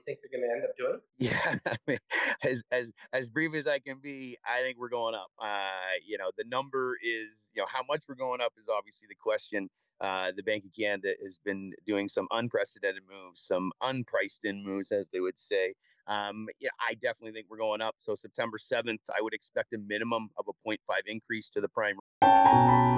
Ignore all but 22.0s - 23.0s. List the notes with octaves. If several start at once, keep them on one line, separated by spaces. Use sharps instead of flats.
C#4 G5 A5
G#5 A#5
B2
A5 B5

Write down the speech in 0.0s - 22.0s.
you think they're going to end up doing? Yeah, I mean, as as as brief as I can be, I think we're going up. Uh, you know, the number is, you know, how much we're going up is obviously the question. Uh, the Bank of Canada has been doing some unprecedented moves, some unpriced in moves, as they would say. Um, yeah, I definitely think we're going up. So September 7th, I would expect a minimum of a 0.5 increase to the prime